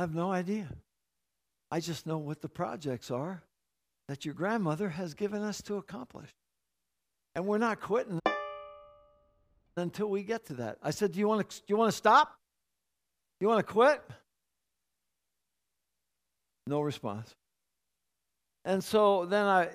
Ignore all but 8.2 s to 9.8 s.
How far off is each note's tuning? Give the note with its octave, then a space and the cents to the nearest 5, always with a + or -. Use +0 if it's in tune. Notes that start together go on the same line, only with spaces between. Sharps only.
G#4 +0 D5 +0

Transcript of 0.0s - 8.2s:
have no idea." I just know what the projects are that your grandmother has given us to accomplish. And we're not quitting